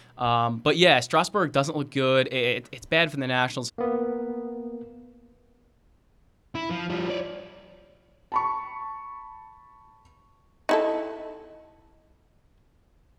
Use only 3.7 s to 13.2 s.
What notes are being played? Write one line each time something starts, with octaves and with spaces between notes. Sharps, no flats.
A#3 B3
E4
F3
F3 G3
C#5 D5
A5 B5 C#6
D#4 E4 A4